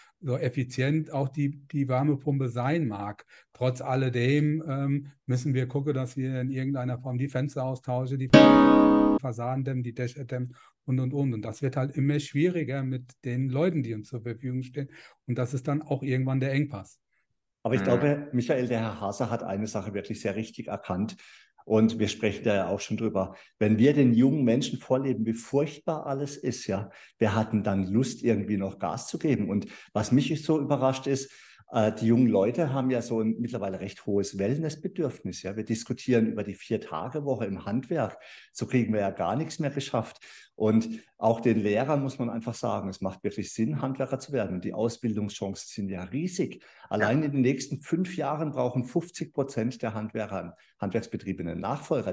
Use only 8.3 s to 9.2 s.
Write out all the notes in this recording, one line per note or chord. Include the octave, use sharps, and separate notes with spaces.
G#3 B3 C#4 D#4